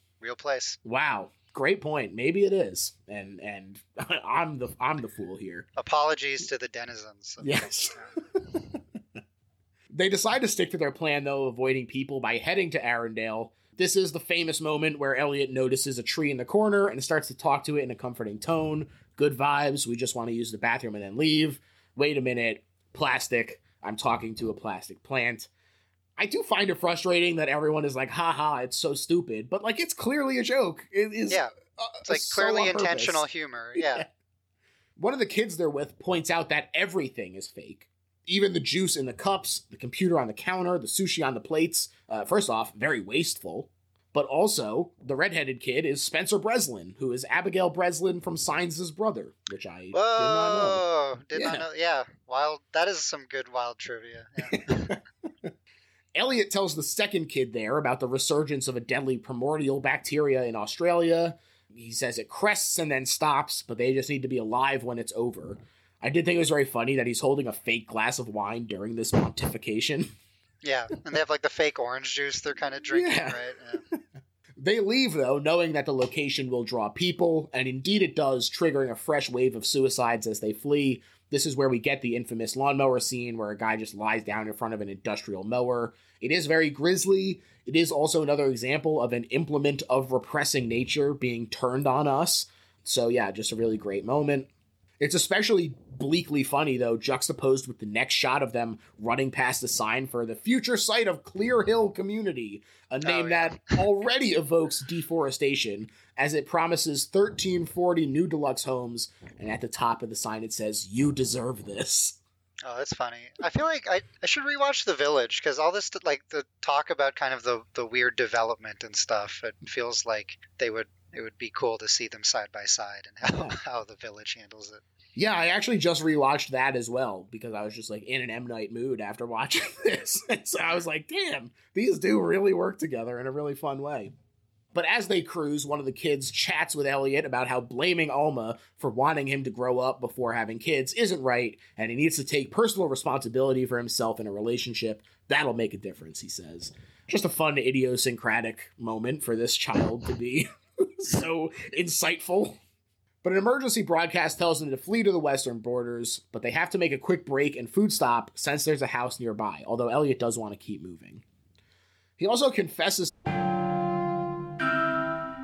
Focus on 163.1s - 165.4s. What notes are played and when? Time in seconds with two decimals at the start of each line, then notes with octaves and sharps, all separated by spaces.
163.26 D3 D#3 F#3 G3 F4 G5
164.60 C4 E4 E6 F6 G6